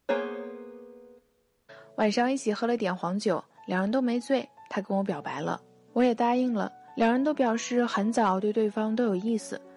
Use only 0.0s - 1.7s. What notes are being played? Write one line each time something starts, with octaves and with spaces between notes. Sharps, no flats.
A#3 B3 G#4 C5 C#5